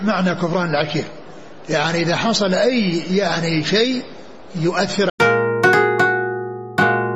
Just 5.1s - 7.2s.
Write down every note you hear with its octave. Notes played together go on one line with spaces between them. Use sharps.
A#2 G#3 A#4
F#4
G#4
F#4
A#2 G#3 F#4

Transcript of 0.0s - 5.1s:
معنى كفران العشير يعني إذا حصل أي يعني شيء يؤثر